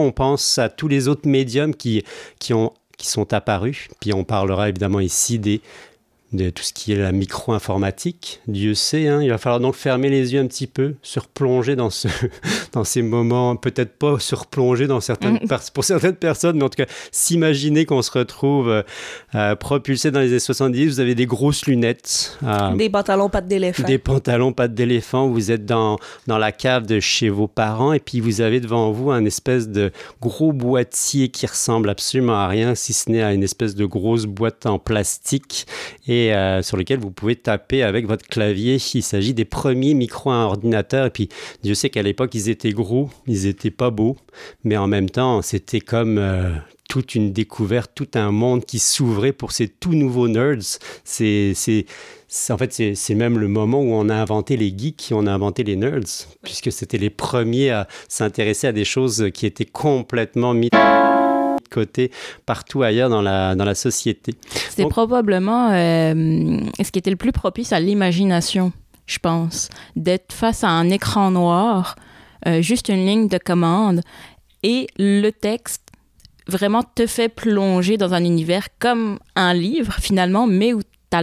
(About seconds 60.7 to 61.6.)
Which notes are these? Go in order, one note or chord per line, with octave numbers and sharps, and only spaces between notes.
C#4 E4 F4 A4